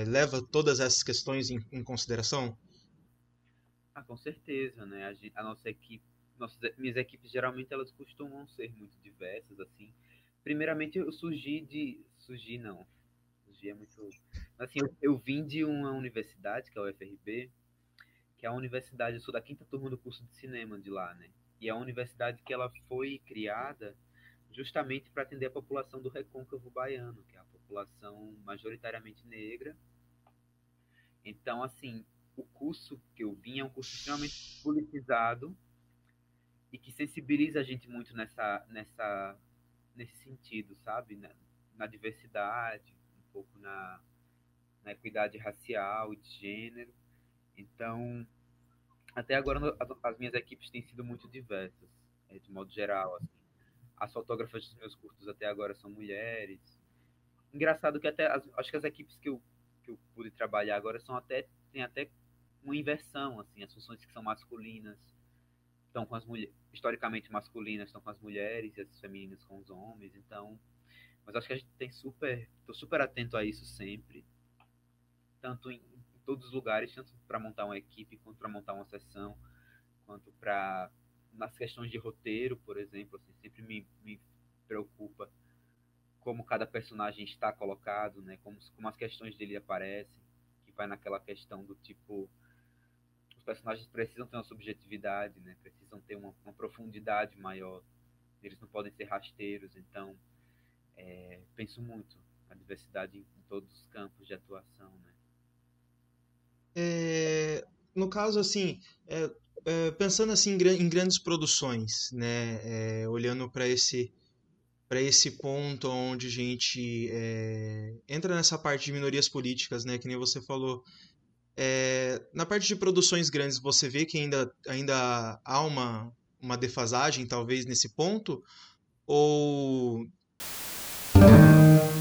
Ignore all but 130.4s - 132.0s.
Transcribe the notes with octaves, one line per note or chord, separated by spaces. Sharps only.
G2
G3
A2
D#3